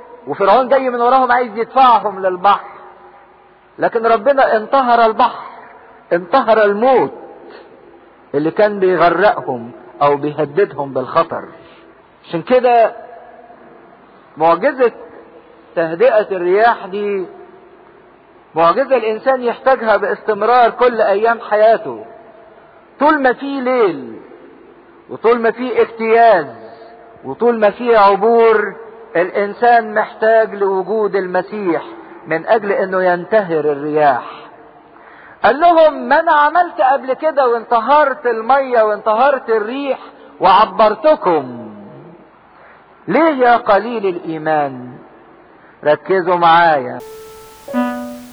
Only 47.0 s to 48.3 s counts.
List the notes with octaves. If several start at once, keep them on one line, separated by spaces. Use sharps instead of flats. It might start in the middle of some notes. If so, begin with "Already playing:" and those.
Already playing: A4
C#5
B3 D5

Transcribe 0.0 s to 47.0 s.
وفرعون جاي من وراهم عايز يدفعهم للبحر. لكن ربنا انطهر البحر انطهر الموت اللي كان بيغرقهم أو بيهددهم بالخطر. عشان كده معجزة تهدئة الرياح دي معجزة الإنسان يحتاجها باستمرار كل أيام حياته. طول ما في ليل وطول ما في اجتياز وطول ما في عبور الإنسان محتاج لوجود المسيح من أجل إنه ينتهر الرياح. قال لهم ما أنا عملت قبل كده وانتهرت المية وانتهرت الريح وعبرتكم؟ ليه يا قليل الإيمان؟ ركزوا معايا.